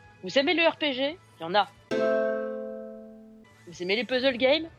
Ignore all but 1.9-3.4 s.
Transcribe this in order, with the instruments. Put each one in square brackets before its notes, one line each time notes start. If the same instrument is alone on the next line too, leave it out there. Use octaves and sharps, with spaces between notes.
[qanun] A3 C4